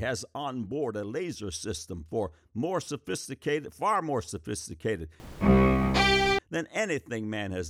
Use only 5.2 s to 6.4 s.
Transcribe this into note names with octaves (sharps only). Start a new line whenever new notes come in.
C2
G4